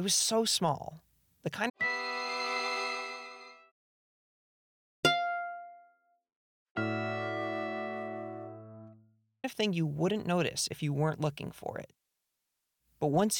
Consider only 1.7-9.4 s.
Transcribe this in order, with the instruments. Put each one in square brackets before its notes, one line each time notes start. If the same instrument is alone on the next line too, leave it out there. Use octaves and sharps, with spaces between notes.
[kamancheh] B3 [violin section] G4 D#6 C7 [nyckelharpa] E5 [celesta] B6
[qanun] F5
[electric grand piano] A2 F6 [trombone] F#4 [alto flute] D5 [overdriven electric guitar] E5